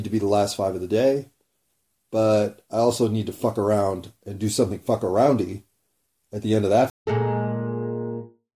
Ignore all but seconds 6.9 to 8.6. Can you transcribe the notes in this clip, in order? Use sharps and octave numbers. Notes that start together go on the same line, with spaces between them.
A#2 G#3 A4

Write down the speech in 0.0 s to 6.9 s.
to be the last five of the day, but I also need to fuck around and do something fuck aroundy at the end of that